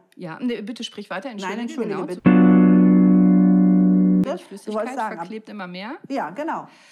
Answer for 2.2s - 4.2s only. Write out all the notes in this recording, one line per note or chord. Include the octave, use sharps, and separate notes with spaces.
F#3 B3 D4 F4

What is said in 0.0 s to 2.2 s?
Ja, nee, bitte sprich weiter. Entschuldige, Nein, entschuldige genau, bitte.